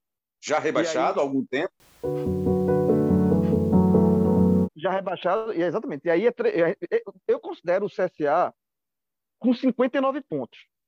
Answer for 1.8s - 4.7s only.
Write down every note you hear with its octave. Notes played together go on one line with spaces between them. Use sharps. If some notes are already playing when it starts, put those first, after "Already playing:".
D3 F#4 B4
F#2 F#4 B4
F#2 F#4 B4
D3 F#4 B4
D3 A3
F#2 F#3
E3 A3
F#2 A3
F#2 F#3
E3 A3
E3
F#3 B3
F#2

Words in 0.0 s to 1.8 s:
Já rebaixado há algum tempo?